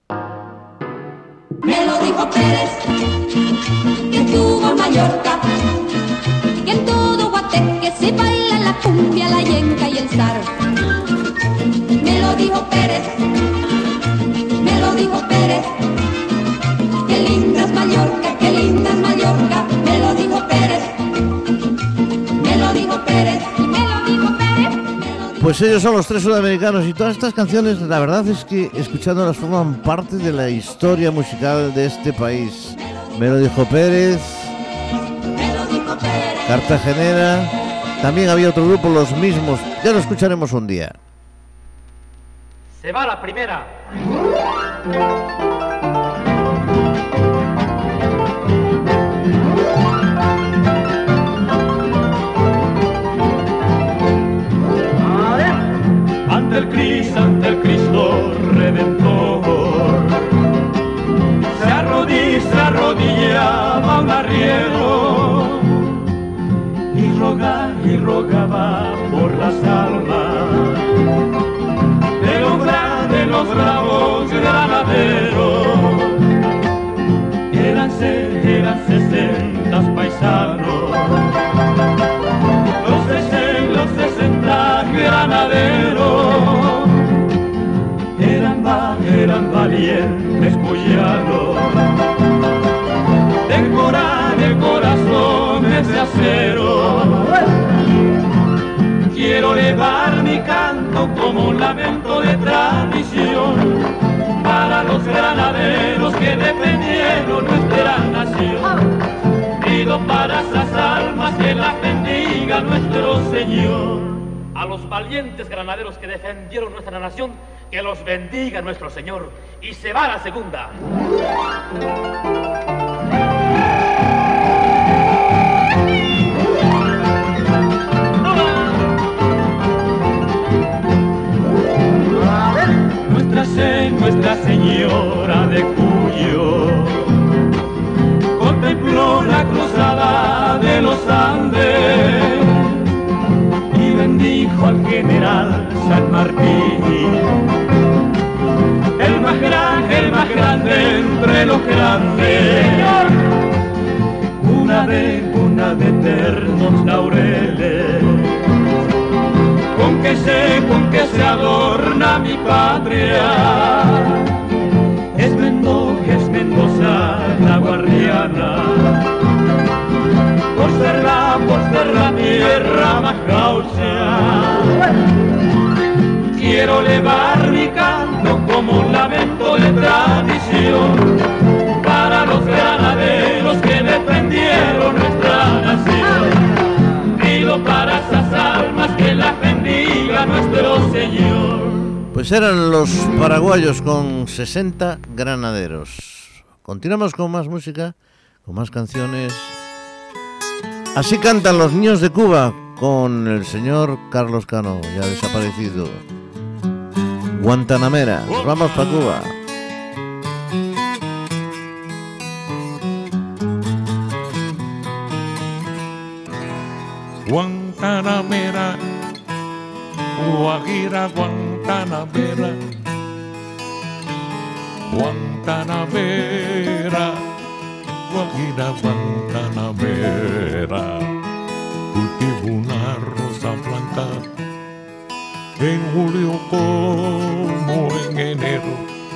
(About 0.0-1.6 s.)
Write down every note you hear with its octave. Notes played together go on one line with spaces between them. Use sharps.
G#2 F3 A#3
D3 F#3 B3 E4 G#4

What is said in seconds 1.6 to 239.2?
Me lo dijo Pérez, que estuvo en Mallorca, que en todo Guateque se baila la cumbia, la yenca y el zar. Me lo dijo Pérez, me lo dijo Pérez, Pues ellos son los tres sudamericanos y todas estas canciones, la verdad es que escuchándolas forman parte de la historia musical de este país. Me lo dijo Pérez. Cartagenera, también había otro grupo, los mismos, ya lo escucharemos un día. Se va la primera. Ante el Cristo, ante el Cristo Redentor. Se arrodilla, se arrodillaba un arriero y rogaba y rogaba por las almas de los grandes, los bravos granaderos. Eran, eran sesentas paisanos granaderos eran, eran valientes cuyanos de, cora- de corazones de acero. Quiero elevar mi canto como un lamento de tradición para los granaderos que defendieron nuestra nación. Pido para esas almas que las bendiga nuestro Señor. Los valientes granaderos que defendieron nuestra nación, que los bendiga nuestro Señor. Y se va la segunda. Nuestra, se- nuestra Señora de Cuyo contempló la cruzada de los Andes y bendijo al general San Martín, el más grande, el más grande entre los grandes. Una de, una de eternos laureles con que se, con que se adorna mi patria. Es Mendoza, es Mendoza la guardiana, por ser la, por ser la tierra más gaucha. Quiero elevar mi canto como un lamento de tradición para los granaderos que defendieron nuestra nación. Pido para esas almas que las bendiga nuestro Señor. Pues eran los paraguayos con 60 granaderos. Continuamos con más música, con más canciones. Así cantan los niños de Cuba con el señor Carlos Cano, ya desaparecido. Guantanamera, nos vamos para Cuba. Guantanamera, Guajira, Guantanamera, Guantanamera, Guajira, Guantanamera. Cultivo una rosa blanca en julio como en enero